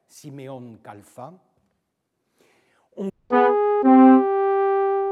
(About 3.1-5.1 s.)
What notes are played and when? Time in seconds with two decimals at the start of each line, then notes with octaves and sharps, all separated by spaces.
3.32 B3 G#4
3.84 C4 G4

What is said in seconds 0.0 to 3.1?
Simeon Kalfa. On